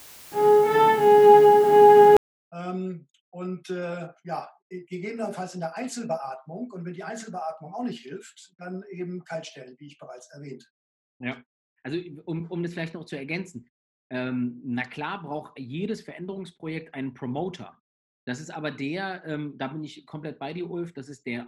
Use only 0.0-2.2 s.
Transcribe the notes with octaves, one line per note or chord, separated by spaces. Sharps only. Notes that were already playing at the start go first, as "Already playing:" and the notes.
G#4
A4
G#4
G#4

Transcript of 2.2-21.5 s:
Ähm, und äh, ja, gegebenenfalls in der Einzelbeatmung. Und wenn die Einzelbeatmung auch nicht hilft, dann eben Kaltstellen, wie ich bereits erwähnt. Ja, also um, um das vielleicht noch zu ergänzen. Ähm, na klar braucht jedes Veränderungsprojekt einen Promoter. Das ist aber der, ähm, da bin ich komplett bei dir, Ulf, das ist der